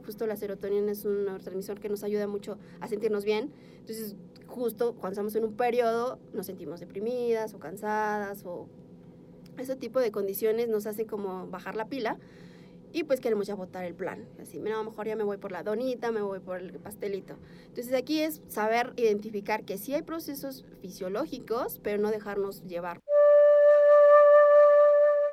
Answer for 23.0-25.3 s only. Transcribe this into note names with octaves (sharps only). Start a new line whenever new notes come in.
D5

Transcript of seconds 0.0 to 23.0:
Justo la serotonina es un neurotransmisor que nos ayuda mucho a sentirnos bien. Entonces, justo cuando estamos en un periodo, nos sentimos deprimidas o cansadas o ese tipo de condiciones nos hace como bajar la pila y pues queremos ya votar el plan. Así, mira, a lo mejor ya me voy por la donita, me voy por el pastelito. Entonces aquí es saber identificar que sí hay procesos fisiológicos, pero no dejarnos llevar